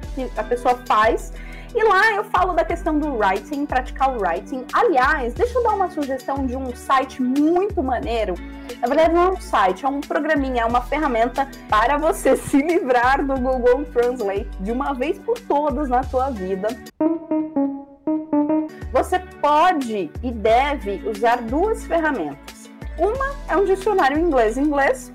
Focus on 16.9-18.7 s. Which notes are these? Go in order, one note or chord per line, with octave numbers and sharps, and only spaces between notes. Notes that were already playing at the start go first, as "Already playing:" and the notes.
D#4
E4
D#4
C#4
D#4
D4
D#4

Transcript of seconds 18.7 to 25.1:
Você pode e deve usar duas ferramentas. Uma é um dicionário inglês-inglês.